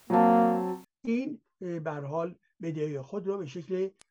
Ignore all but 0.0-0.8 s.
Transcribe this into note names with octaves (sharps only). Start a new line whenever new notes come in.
F#3 A#3 C4 A5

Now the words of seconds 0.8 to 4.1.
این به حال بدهی خود رو به شکل